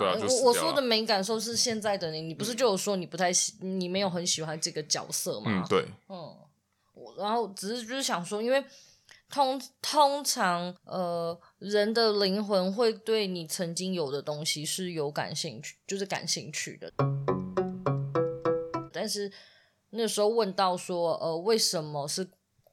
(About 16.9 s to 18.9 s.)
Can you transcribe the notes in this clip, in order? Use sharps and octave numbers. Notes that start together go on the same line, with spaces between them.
C#3
F#2
F#3
C#3
E3
E3
E4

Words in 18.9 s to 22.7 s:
但是那时候问到说，呃，为什么是？